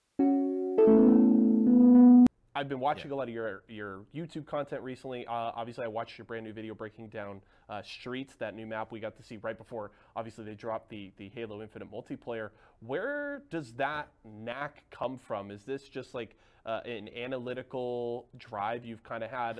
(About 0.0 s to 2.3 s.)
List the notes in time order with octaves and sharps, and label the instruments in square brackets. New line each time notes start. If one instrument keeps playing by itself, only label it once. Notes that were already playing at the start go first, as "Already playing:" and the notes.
[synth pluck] C#4 F#4
E4 A4
A3 C#4
B3
A3
B3
B3
B3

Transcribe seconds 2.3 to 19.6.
I've been watching a lot of your your YouTube content recently. Uh, obviously, I watched your brand new video breaking down uh, Streets, that new map we got to see right before. Obviously, they dropped the the Halo Infinite multiplayer. Where does that knack come from? Is this just like uh, an analytical drive you've kind of had?